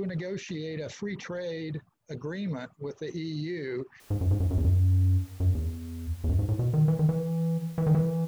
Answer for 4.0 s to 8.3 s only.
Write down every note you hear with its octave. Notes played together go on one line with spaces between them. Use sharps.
G#2
F#2
G#2
F#2
F#2
E2
F#2
F#2
E2
E2
F#2
G#2
A2
B2
D#3
E3
D#3
E3
E3
D#3
E3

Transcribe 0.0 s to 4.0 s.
negotiate a free trade agreement with the EU,